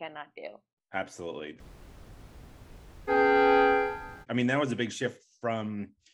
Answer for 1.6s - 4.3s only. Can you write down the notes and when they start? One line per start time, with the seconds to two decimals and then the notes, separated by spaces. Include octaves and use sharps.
3.08 B3 C#4 G#4 G5 A5